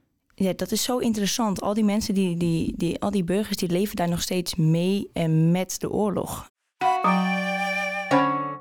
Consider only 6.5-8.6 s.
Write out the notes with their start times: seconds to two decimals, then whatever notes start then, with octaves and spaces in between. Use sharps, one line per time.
6.81 F#4 F5 F#5 B5
7.04 F#3 D5 G5 A#5 D6
8.11 D3 C#4 C5 C#5 F#5 B5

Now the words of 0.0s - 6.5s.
ja, dat is zo interessant. Al die mensen, die, die, die, al die burgers, die leven daar nog steeds mee en met de oorlog.